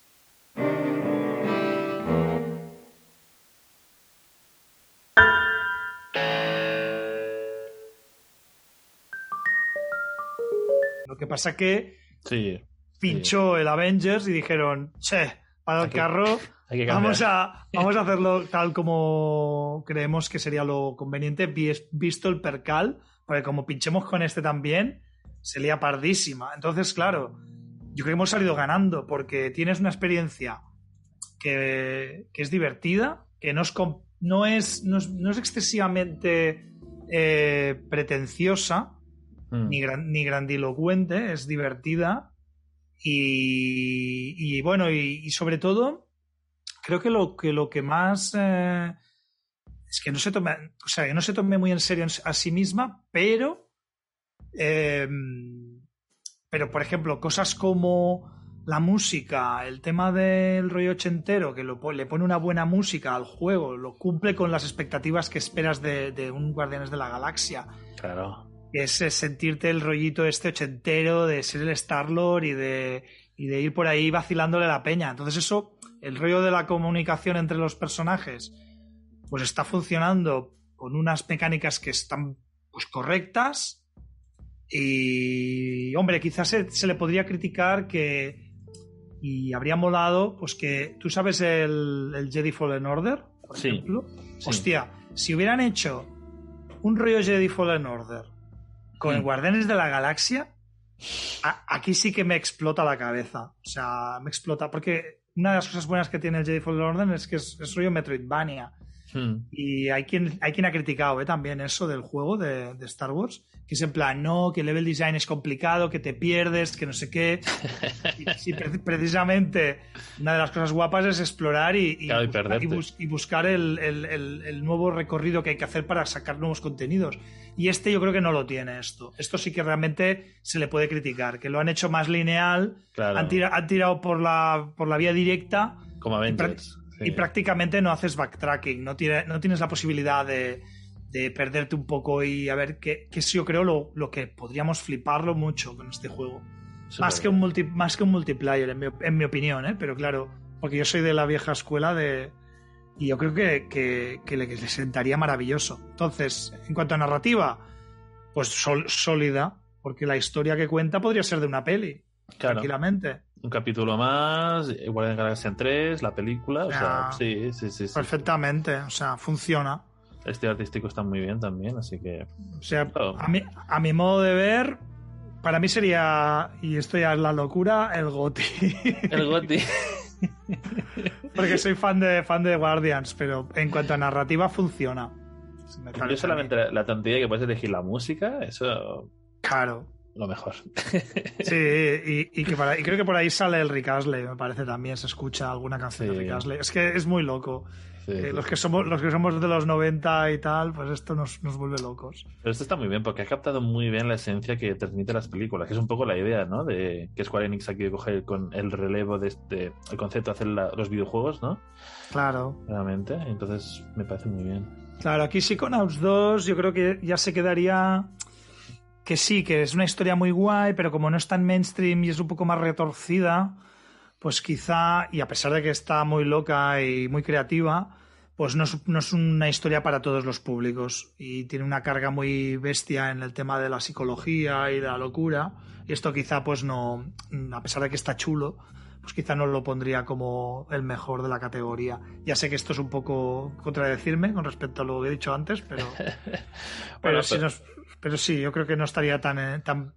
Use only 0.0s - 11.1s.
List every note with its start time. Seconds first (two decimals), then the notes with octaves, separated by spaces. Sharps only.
0.55 C3 D#3 D4
0.99 B2 D3 G#3
1.44 G3 E4 G4
2.04 E2 A#3
5.17 B5 F6 G6 A6
6.15 A4 C#5 G#5
9.13 G6
9.32 D6
9.46 A#6
9.76 D5
9.92 F6
10.19 D6
10.39 A#4
10.52 G#4
10.69 C#5
10.83 A6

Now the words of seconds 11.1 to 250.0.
Lo que pasa que sí, pinchó el Avengers y dijeron, che, para el carro, vamos, a, vamos a hacerlo tal como creemos que sería lo conveniente, visto el percal, porque como pinchemos con este también, sería pardísima. Entonces, claro, yo creo que hemos salido ganando porque tienes una experiencia que, es divertida, que no es, no es, no es excesivamente eh, pretenciosa, mm. ni, ni, grandilocuente, es divertida. Y, bueno, y, sobre todo, creo que lo que, lo que más eh, es que no se tome, o sea, que no se tome muy en serio a sí misma, pero, em, pero por ejemplo, cosas como la música, el tema del rollo ochentero, que lo, le pone una buena música al juego, lo cumple con las expectativas que esperas de, un Guardianes de la Galaxia. Claro. Es, sentirte el rollito este ochentero de ser el Star-Lord y de, y de ir por ahí vacilándole la peña. Entonces eso, el rollo de la comunicación entre los personajes, pues está funcionando con unas mecánicas que están pues correctas. Y, hombre, quizás se le podría criticar que y habría molado, pues que tú sabes el, Jedi Fallen Order, por ejemplo. Hostia, si hubieran hecho un rollo Jedi Fallen Order con el mm. Guardianes de la Galaxia, aquí sí que me explota la cabeza. O sea, me explota. Porque una de las cosas buenas que tiene el Jedi Fallen Order es que es, rollo Metroidvania. Hmm. Y hay quien, hay quien ha criticado ¿eh? también eso del juego de, de Star Wars, que es en plan, no, que el level design es complicado, que te pierdes, que no sé qué. Y, sí, pre- precisamente una de las cosas guapas es explorar y, y, Claro, y buscar- bus- el, el- el- el nuevo recorrido que hay que hacer para sacar nuevos contenidos. Y este yo creo que no lo tiene esto. Esto sí que realmente se le puede criticar, que lo han hecho más lineal, Claro. han, tira- han tirado por la, por la vía directa Como Avengers. Y prácticamente no haces backtracking, no, tiene- no tienes la posibilidad de, de perderte un poco y a ver qué que es yo creo lo, lo que podríamos fliparlo mucho con este juego. Más que, un multi, más que un multiplayer, en mi, en mi opinión, ¿eh? pero claro, porque yo soy de la vieja escuela de... Y yo creo que, que, que le, sentaría maravilloso. Entonces, en cuanto a narrativa, pues sol- sólida, porque la historia que cuenta podría ser de una peli, Claro. tranquilamente. Un capítulo más, igual en Galaxy 3, la película. O sea, sí, sí, sí. sí. Perfectamente, o sea, funciona. El estilo artístico está muy bien también, así que. O sea, a, mi, a mi modo de ver, para mí sería, y esto ya es la locura, el GOTI. El Gotti. Porque soy fan de, fan de Guardians, pero en cuanto a narrativa funciona. Yo solamente la, la tontería que puedes elegir la música, eso Claro. Lo mejor. Sí, y, y que para- y creo que por ahí sale el Rick Astley, me parece también, se escucha alguna canción Sí. de Rick Astley. Es que es muy loco. Sí, Eh, sí. los, que somos, los que somos de los 90 y tal, pues esto nos, nos vuelve locos. Pero esto está muy bien porque ha captado muy bien la esencia que transmite las películas, que es un poco la idea, ¿no? De que Square Enix ha querido coger con el relevo de este, el concepto de hacer la- los videojuegos, ¿no? Claro. Realmente. Entonces me parece muy bien. Claro, aquí Psychonauts 2 yo creo que ya se quedaría que sí, que es una historia muy guay, pero como no es tan mainstream y es un poco más retorcida, pues quizá, y a pesar de que está muy loca y muy creativa, pues no es, no es una historia para todos los públicos y tiene una carga muy bestia en el tema de la psicología y de la locura. Y esto quizá pues no, a pesar de que está chulo, pues quizá no lo pondría como el mejor de la categoría. Ya sé que esto es un poco contradecirme con respecto a lo que he dicho antes, pero, pero, Bueno, sí, pero- nos- pero sí, yo creo que no estaría tan, eh, tan